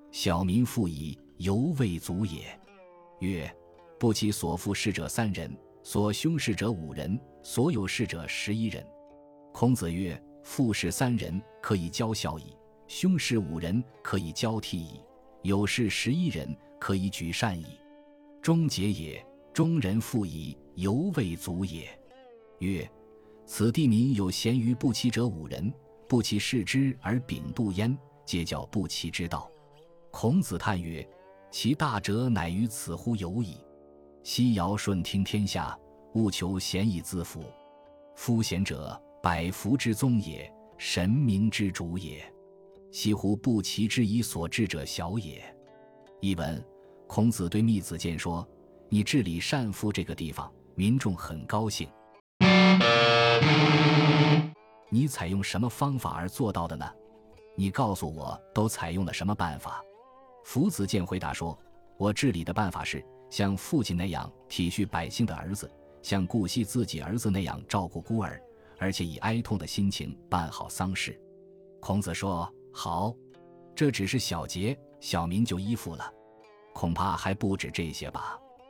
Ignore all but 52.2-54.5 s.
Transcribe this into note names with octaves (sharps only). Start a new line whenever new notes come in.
F#3 D5
A#4 D5
D3 D#3